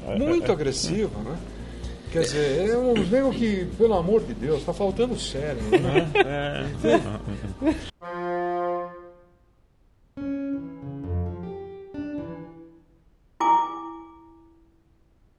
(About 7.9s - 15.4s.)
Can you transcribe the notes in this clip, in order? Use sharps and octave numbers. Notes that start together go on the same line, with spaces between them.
F3
C#4
E3
C#3
F2
F3
G4
D4
E3
E4 G#5 D6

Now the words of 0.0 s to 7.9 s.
Muito agressiva, né? Quer dizer, é uns nego que, pelo amor de Deus, tá faltando sério. Né?